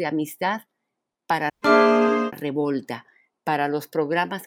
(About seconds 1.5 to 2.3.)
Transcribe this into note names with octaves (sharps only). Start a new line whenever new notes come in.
A#3 D4 G#4 C5 E5 D6 F6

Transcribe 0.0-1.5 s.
de amistad para